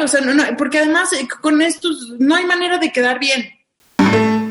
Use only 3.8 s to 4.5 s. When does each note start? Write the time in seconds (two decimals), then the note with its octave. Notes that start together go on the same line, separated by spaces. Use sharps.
3.99 G2
4.06 A2
4.13 A3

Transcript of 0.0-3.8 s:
O sea, no, no, porque además eh, con estos no hay manera de quedar bien.